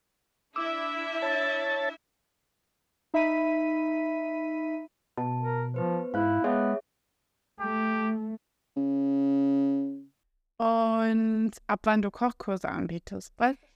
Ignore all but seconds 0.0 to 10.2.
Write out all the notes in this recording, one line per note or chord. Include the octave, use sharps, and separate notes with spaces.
D4 E4 E5 D6 E6
C#5 A5 A6
D#4 E5 B5 B6 D#7
B2 A5
A#4
F3 B3 B4 C5
G#2 E4 F5 F#6
G#3 B3 G#4 C#5 E5
A3 G4
C#3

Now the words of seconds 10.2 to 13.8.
und ab wann du Kochkurse anbietest. Weil,